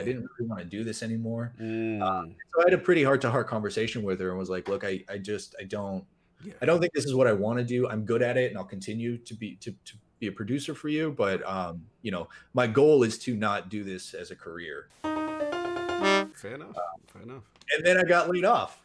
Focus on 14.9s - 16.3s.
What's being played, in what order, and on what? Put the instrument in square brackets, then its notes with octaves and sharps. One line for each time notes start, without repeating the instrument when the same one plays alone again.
[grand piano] D#4
D#4
D#4
D4
F4
F4
F4
F4
[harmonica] G3 [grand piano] D#4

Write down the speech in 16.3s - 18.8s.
Fair enough. Fair enough. And then I got laid off.